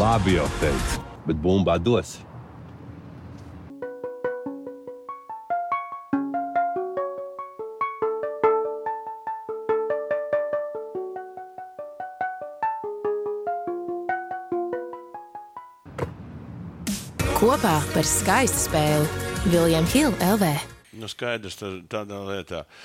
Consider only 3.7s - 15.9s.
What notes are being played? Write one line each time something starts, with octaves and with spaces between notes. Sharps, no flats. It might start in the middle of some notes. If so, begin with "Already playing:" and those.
Already playing: C#4
B4
B4
B4
C#4
B4
B4
C#6
A5
F5
C#6
C#6
C#4
F5
F5
F#4
C#5
C#5
C#6
A4
C#6
A4
D5
A4
D5
A5
A5
A5
A4
A4
D5
D5
D5
D5
A4
F#4
F#5
F#5
F#5
D5
F#5
F#5
D5
A5
G#4
G#4
G#4
F5
F4
F4
F#5
F#5
F4
B4
B5
G#5
G#5
B5